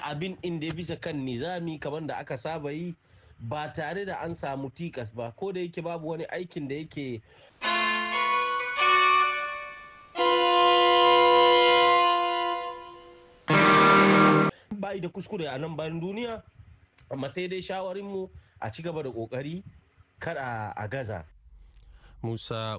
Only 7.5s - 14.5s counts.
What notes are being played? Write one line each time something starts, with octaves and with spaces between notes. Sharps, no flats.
A3 F4
B4 C#6
F#4 D5
F4 B4
D#3 G3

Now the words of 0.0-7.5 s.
abin inda bisa kan nizami kamar da aka saba yi ba tare da an samu tikas ba ko da yake babu wani aikin da yake